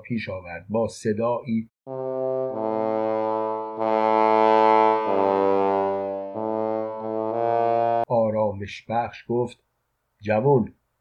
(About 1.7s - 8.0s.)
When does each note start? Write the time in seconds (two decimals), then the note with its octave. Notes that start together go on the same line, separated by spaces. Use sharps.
1.87 C3
2.51 A2
3.79 A2
5.08 G2
6.35 A2
7.00 A2
7.32 A#2